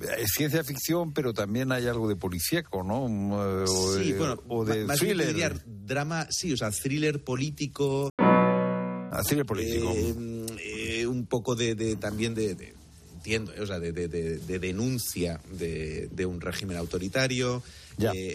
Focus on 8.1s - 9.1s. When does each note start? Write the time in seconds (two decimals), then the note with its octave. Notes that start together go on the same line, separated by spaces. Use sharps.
8.19 B2 F#3 B3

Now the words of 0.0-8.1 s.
es ciencia ficción, pero también hay algo de policíaco, ¿no? O sí, de, bueno, o de más thriller. Bien drama, sí, o sea, thriller político.